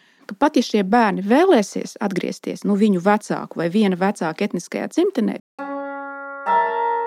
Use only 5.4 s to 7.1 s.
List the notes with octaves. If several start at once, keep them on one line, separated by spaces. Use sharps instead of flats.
C#4
A#4 E5 A5 A#5